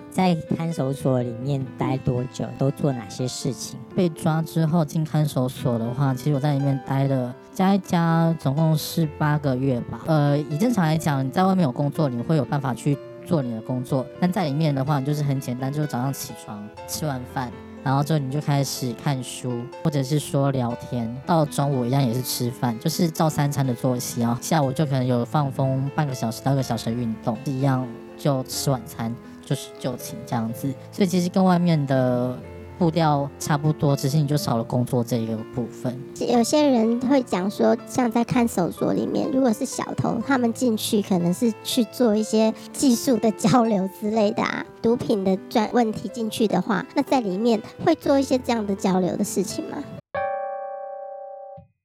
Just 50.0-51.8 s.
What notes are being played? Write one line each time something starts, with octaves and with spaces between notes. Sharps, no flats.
C#5 D5 G5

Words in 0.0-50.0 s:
在看守所里面待多久，都做哪些事情？被抓之后进看守所的话，其实我在里面待了加一加，总共是八个月吧。呃，以正常来讲，你在外面有工作，你会有办法去做你的工作，但在里面的话，你就是很简单，就是早上起床，吃完饭。然后之后你就开始看书，或者是说聊天，到中午一样也是吃饭，就是照三餐的作息啊。下午就可能有放风半个小时到一个小时的运动，一样就吃晚餐，就是就寝这样子。所以其实跟外面的步调差不多，只是你就少了工作这一个部分。有些人会讲说，像在看守所里面，如果是小偷，他们进去可能是去做一些技术的交流之类的啊， 毒品的专问题进去的话，那在里面会做一些这样的交流的事情吗？